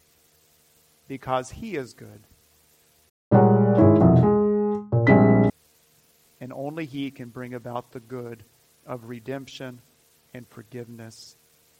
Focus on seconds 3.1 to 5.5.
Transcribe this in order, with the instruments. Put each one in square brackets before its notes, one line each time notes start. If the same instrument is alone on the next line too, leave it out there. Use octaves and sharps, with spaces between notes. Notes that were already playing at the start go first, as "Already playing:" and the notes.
[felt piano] A#2 G3 G#3 C#5 F#5 A#5
G#1 G#3 E4 C#5
C2 F2 B2
G#3
A#2
A#1 G3 G#3 C4 B6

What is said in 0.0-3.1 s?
Because He is good.